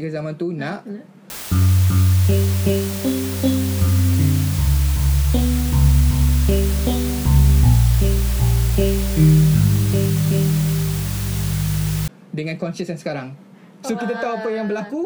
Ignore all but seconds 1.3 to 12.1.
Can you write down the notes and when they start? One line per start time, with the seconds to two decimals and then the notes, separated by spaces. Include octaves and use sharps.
1.52 F#2
1.90 F#2
2.29 G3
2.66 G3
3.05 C4
3.43 C4
3.81 F#2
4.19 D3
4.58 C#2
4.96 C#2
5.34 B3
5.72 C#2
6.11 C#2
6.49 G3
6.87 B3
7.25 C#2
7.63 A#1
8.01 G3
8.40 A#1
8.78 G3
9.17 D#3
9.54 G#2
9.93 G3
10.31 G3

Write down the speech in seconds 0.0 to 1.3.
ke zaman tu Nak. Nak.